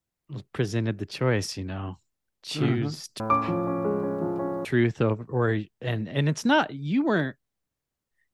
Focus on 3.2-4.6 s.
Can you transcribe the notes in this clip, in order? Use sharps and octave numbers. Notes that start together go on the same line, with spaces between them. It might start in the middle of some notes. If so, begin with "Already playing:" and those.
Already playing: A2
C#4 D6
F3
C#4
G#3
C#4
F3
C#4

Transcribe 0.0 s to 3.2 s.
presented the choice you know choose mm-hmm.